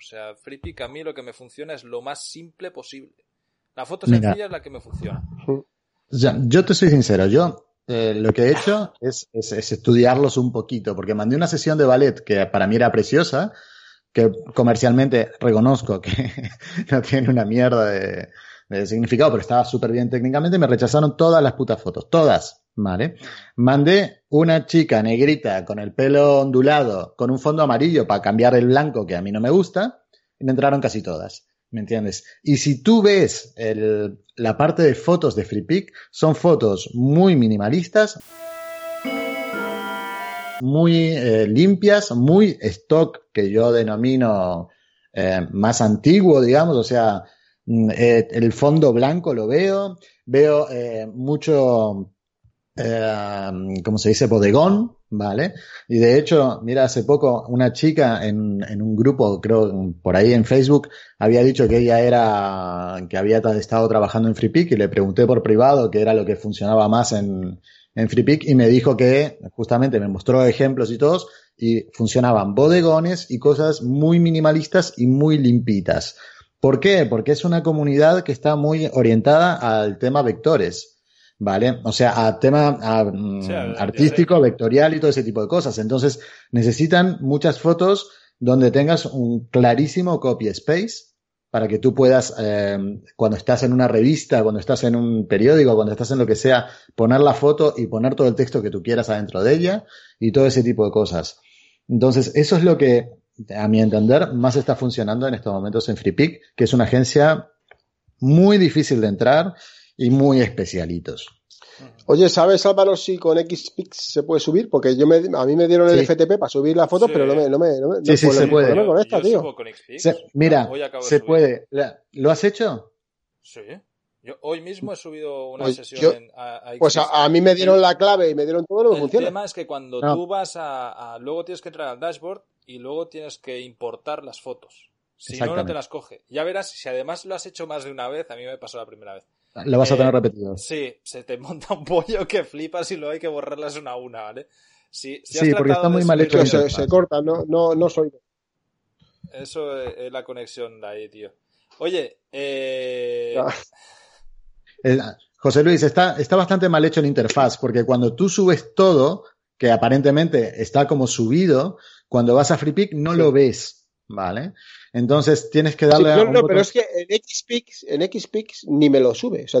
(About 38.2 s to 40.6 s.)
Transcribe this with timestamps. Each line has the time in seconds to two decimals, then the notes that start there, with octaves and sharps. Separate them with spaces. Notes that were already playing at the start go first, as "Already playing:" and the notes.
38.30 E4 E5
39.05 A#3 C4 C#4 C#7 F#7
39.53 G3 G#3 E4 A#4 F6
40.14 F5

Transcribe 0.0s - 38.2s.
O sea, FreePic a mí lo que me funciona es lo más simple posible. La foto Mira. sencilla es la que me funciona. Sea, yo te soy sincero, yo eh, lo que he hecho es, es, es, estudiarlos un poquito, porque mandé una sesión de ballet que para mí era preciosa, que comercialmente reconozco que no tiene una mierda de, significado, pero estaba súper bien técnicamente, me rechazaron todas las putas fotos, todas, ¿vale? Mandé una chica negrita con el pelo ondulado, con un fondo amarillo para cambiar el blanco que a mí no me gusta, y me entraron casi todas. ¿Me entiendes? Y si tú ves el, la parte de fotos de FreePic, son fotos muy minimalistas,